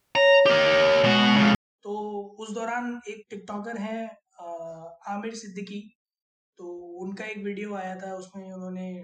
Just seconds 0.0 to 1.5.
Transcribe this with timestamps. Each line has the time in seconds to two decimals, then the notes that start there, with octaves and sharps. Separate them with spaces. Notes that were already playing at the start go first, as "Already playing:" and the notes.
0.16 C#5 A#5
0.46 G4 A#4
1.04 B2 G#3 F#4
1.37 F2 C#3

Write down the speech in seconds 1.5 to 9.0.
तो उस दौरान एक टिकटॉकर हैं आमिर सिद्दीकी तो उनका एक वीडियो आया था, उसमें उन्होंने